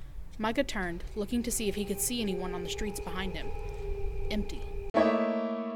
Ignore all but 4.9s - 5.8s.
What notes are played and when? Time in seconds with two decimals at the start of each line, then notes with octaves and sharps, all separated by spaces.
4.94 A3 A#3 E4 C#5 D#5